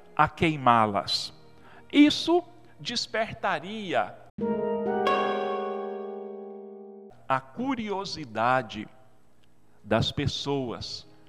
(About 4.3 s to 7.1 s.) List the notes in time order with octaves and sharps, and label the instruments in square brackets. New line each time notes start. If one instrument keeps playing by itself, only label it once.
[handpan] G#3 A3 A#4
G4 F#5
[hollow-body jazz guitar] C#5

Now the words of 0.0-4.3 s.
a queimá-las? Isso despertaria